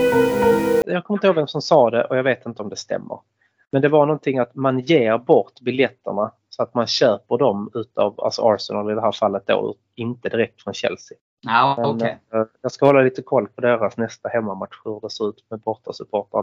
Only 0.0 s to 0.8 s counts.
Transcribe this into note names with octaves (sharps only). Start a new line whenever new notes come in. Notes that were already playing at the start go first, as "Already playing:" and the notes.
Already playing: E3 G#3 C4 B4
C3 A#4
G#3
A#4
E3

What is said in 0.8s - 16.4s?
jag kommer inte ihåg vem som sa det och jag vet inte om det stämmer. Men det var någonting att man ger bort biljetterna så att man köper dem utav alltså Arsenal i det här fallet då, inte direkt från Chelsea. Ja, okej. eh, jag ska hålla lite koll på deras nästa hemmamatch, hur det ser ut med bortasupportrar